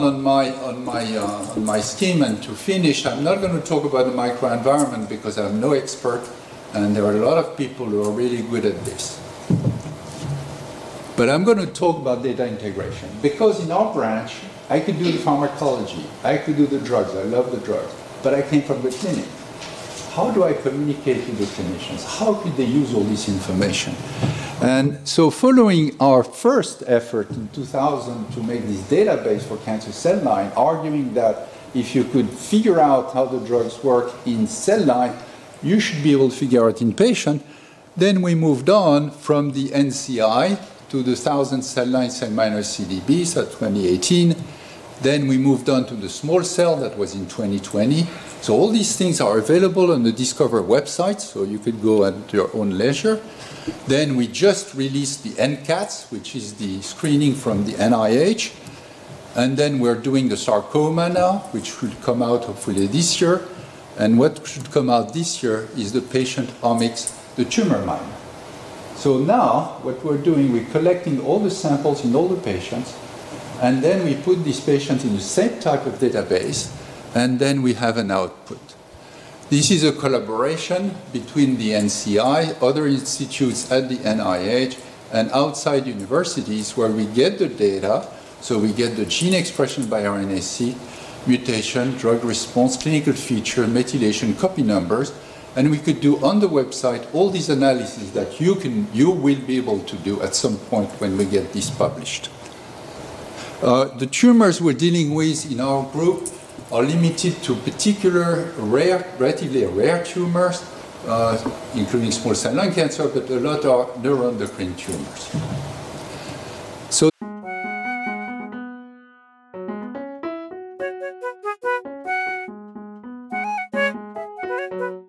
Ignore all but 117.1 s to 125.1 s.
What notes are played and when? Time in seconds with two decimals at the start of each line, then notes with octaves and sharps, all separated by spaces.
117.21 G#3
117.43 F#3 F#5
117.64 G#3
117.85 B3
118.06 G#3
118.28 B3
118.40 G#3
118.52 B3
119.54 F#3
119.68 G#3
119.81 B3
119.95 C#4
120.23 E4
120.51 F#4
120.80 F#4 C#5
121.01 C#5
121.22 B4
121.43 G#4
121.63 F#4 B4
121.85 C#4
122.05 F#4 F#5
122.27 F#4
122.48 G#3
122.75 G#3
123.03 B3
123.31 G#3 F#5
123.44 G#5
123.58 F#5
123.73 G#3 C#5
123.94 G#3
124.15 G#4 E5
124.37 F#5
124.43 F#4
124.48 B4
124.58 C#5
124.71 F#3
124.79 B4